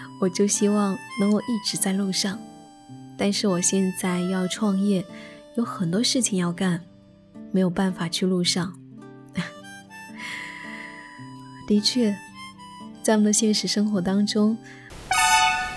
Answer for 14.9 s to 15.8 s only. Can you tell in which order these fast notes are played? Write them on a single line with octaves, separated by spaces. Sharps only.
F#5 D#6 A5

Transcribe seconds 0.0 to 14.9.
我就希望能够一直在路上，但是我现在要创业，有很多事情要干，没有办法去路上。”的确，在我们的现实生活当中，